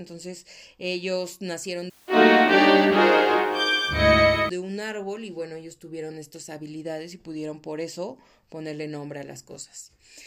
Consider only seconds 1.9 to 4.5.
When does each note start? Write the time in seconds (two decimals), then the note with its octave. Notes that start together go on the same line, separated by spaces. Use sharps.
2.11 G3 A3 A#3 D#4 F4 F#4
2.51 G3 D4 D#4 G4 C#5 D5
2.92 D#4 F4 F#4 G#4 A#4 C5
3.54 D6 G6
3.92 D2 G#2 E4 D#5 C#7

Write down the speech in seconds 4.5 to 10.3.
de un árbol y bueno, ellos tuvieron estas habilidades y pudieron por eso ponerle nombre a las cosas.